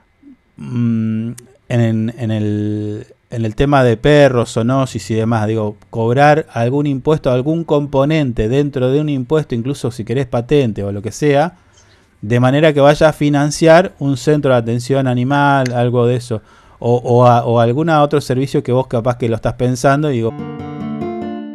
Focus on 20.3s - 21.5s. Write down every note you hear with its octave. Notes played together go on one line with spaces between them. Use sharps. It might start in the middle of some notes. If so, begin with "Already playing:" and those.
Already playing: D3
A#3
D3
A3
F4
D4